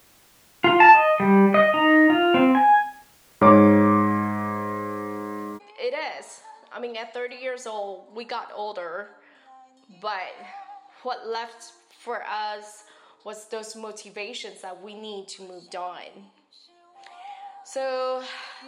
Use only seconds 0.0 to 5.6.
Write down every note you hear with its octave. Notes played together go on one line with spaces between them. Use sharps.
F4
A5
D#5
G3
D#5
D#4
F4
C4
G#5
G#2 C#5 D6